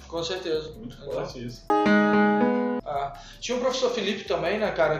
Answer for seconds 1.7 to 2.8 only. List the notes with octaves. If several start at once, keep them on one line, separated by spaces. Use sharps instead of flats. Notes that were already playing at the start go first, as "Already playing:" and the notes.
Already playing: D#4 G#4
G#3
G#3
B3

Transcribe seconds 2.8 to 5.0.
Ah, tinha o professor Felipe também, né, cara?